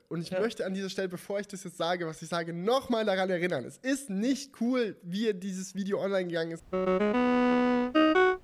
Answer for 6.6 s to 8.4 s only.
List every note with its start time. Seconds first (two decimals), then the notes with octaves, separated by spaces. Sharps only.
6.73 F#3
6.86 F#3
7.00 G#3
7.13 B3
7.95 D#4
8.15 F#4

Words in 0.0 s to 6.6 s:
Und ich ja. möchte an dieser Stelle, bevor ich das jetzt sage, was ich sage, nochmal daran erinnern. Es ist nicht cool, wie dieses Video online gegangen ist.